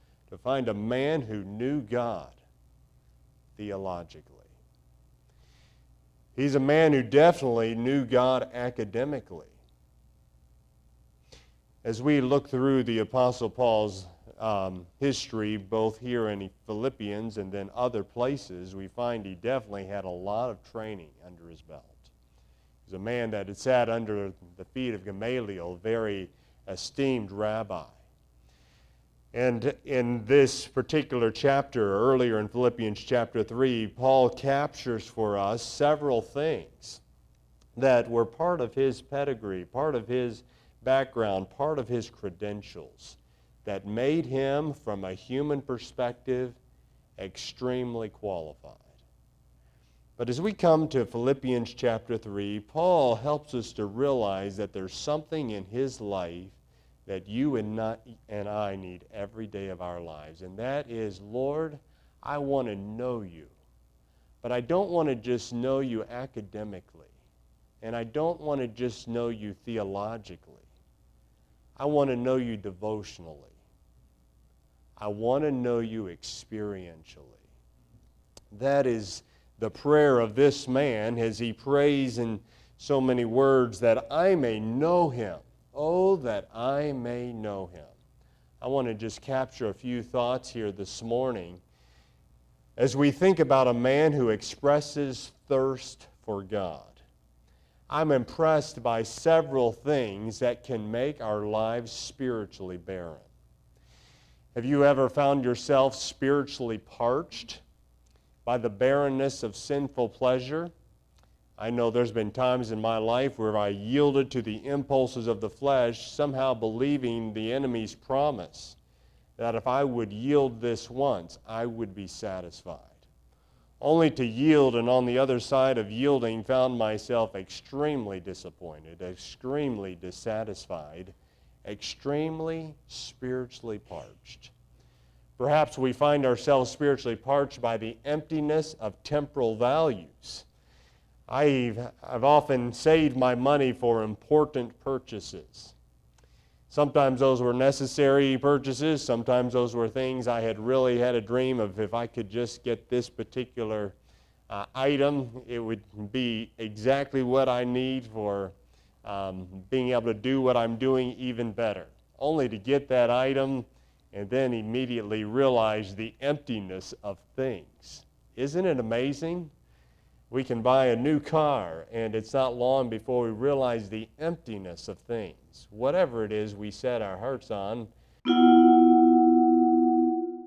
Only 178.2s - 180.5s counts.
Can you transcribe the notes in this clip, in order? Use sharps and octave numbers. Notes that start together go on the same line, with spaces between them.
B3 E4 F4 F#5